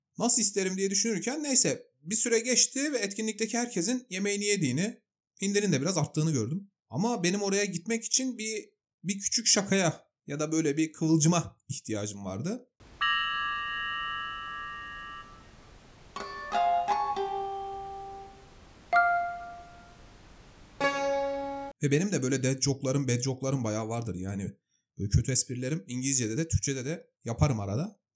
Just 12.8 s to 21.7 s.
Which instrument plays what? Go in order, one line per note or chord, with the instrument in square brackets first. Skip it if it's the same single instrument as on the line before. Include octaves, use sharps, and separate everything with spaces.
[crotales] D6 E6 G#6 A#6 F7 F#7
[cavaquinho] D5 C#6
C5 F5 G#5 D#6
G#5 A5 B5 C#6
G4
[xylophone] F5 D6 F6
[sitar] C#4 C#5